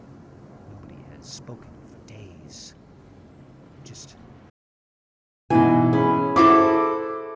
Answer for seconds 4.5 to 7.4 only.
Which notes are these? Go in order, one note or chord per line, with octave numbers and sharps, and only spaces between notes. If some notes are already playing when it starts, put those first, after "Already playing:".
B2 E3 B3 D#4 G#5
C#4 G#4 B5
E4 F#4 A4 C5 D5 D6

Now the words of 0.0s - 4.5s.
Nobody has spoken for days. Just